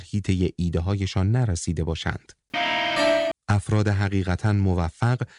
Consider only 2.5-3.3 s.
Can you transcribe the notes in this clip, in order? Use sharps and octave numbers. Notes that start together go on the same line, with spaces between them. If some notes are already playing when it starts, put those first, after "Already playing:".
D#4 E4 F5
D4 D5 E5